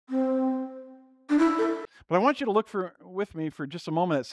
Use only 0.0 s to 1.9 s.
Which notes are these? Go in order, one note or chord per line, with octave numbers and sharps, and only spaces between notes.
C4
D4
E4
A4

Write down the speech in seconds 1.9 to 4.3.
But I want you to look for with me for just a moment